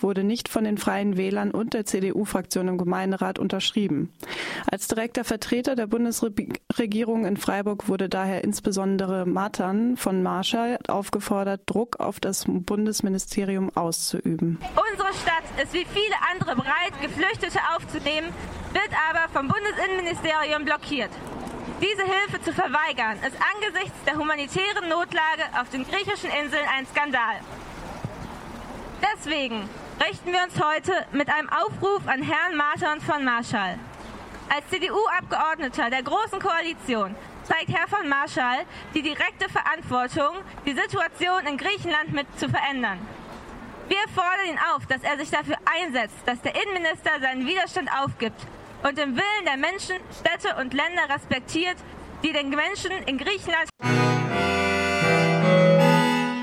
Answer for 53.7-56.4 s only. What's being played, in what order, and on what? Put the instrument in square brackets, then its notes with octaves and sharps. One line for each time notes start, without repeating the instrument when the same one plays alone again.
[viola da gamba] B2 D#3 [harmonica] G#3 B3
[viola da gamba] F2 G3 B4 [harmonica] D4 F5
[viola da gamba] A#2 G4 [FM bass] E3
[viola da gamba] F#3 G#3 C#5
[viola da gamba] B3 [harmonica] G#4 A5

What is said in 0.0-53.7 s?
wurde nicht von den Freien Wählern und der CDU-Fraktion im Gemeinderat unterschrieben. Als direkter Vertreter der Bundesregierung in Freiburg wurde daher insbesondere Martin Mann von Marschall aufgefordert, Druck auf das Bundesministerium auszuüben. Unsere Stadt ist wie viele andere bereit, Geflüchtete aufzunehmen, wird aber vom Bundesinnenministerium blockiert. Diese Hilfe zu verweigern, ist angesichts der humanitären Notlage auf den griechischen Inseln ein Skandal. Deswegen richten wir uns heute mit einem Aufruf an Herrn Martin von Marschall. Als CDU-Abgeordneter der Großen Koalition zeigt Herr von Marschall die direkte Verantwortung, die Situation in Griechenland mit zu verändern. Wir fordern ihn auf, dass er sich dafür einsetzt, dass der Innenminister seinen Widerstand aufgibt und den Willen der Menschen, Städte und Länder respektiert, die den Menschen in Griechenland